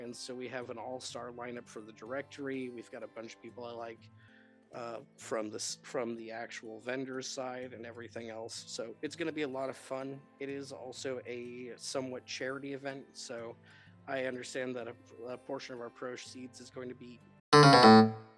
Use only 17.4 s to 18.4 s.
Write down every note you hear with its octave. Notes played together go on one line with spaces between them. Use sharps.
D3
C#3
B2
A2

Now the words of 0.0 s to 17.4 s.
And so we have an all star lineup for the directory. We've got a bunch of people I like uh, from this from the actual vendors side and everything else. So it's going to be a lot of fun. It is also a somewhat charity event. So I understand that a, a portion of our proceeds is going to be